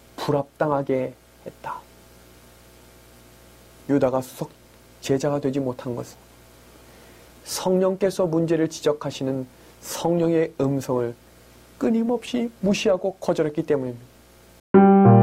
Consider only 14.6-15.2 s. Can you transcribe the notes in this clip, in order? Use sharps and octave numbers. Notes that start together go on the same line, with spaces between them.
G3
A#2